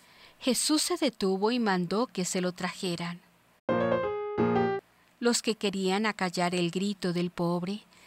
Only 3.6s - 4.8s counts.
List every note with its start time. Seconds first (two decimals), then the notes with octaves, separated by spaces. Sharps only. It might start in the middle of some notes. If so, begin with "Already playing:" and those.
3.69 A#2 F3 A#3 C5
3.80 C#5
3.92 C5
4.03 G#4
4.38 A#2 F3 A#3 G#4
4.55 G4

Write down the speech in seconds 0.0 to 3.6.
Jesús se detuvo y mandó que se lo trajeran.